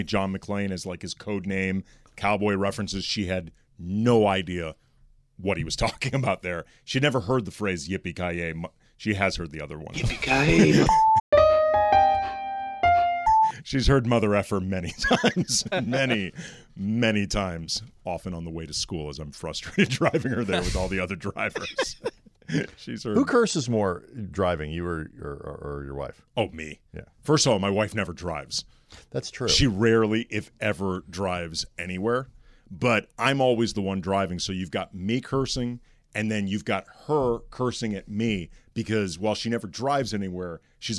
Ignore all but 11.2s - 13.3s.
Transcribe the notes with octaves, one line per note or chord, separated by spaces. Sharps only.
D5
D#5
G#5
G5
F5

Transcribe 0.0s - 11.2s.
John McClane is like his code name. Cowboy references. She had no idea what he was talking about there. She'd never heard the phrase yippee ki She has heard the other one. Yippee Kaye.